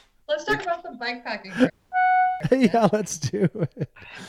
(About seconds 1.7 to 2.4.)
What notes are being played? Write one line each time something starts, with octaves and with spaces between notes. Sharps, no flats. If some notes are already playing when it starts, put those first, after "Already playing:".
F#5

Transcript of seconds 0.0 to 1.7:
Let's talk about the bike packing